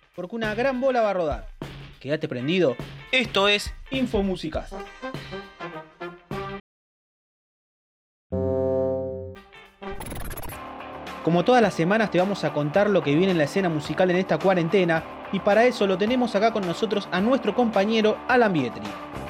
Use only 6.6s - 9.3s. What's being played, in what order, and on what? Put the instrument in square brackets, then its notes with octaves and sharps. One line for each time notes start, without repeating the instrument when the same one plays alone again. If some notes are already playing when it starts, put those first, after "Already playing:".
[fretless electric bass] F#2 [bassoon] C3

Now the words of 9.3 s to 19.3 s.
Como todas las semanas te vamos a contar lo que viene en la escena musical en esta cuarentena y para eso lo tenemos acá con nosotros a nuestro compañero Alan Bietri.